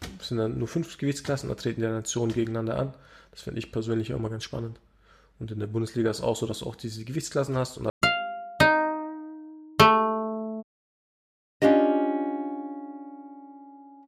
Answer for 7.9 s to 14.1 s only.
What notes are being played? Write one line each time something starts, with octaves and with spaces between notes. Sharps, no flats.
F5
D#4
A3
C#4 D4 F4 G4 D#5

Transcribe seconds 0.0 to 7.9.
sind dann nur fünf Gewichtsklassen, da treten die Nationen gegeneinander an. Das finde ich persönlich auch mal ganz spannend. Und in der Bundesliga ist auch so, dass du auch diese Gewichtsklassen hast und da